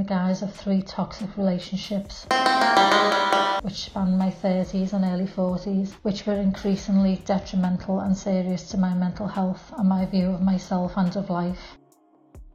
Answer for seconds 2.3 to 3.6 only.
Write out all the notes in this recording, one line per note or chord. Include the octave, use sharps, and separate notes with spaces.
C4
C4
A#3
G3
G#3
G3
G3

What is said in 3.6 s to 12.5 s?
which spanned my 30s and early 40s, which were increasingly detrimental and serious to my mental health and my view of myself and of life.